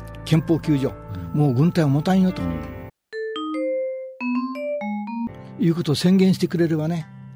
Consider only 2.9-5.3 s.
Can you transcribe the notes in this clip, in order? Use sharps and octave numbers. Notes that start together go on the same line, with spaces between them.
A4
D#4
C5
B3
C4
D5
G#3
A#3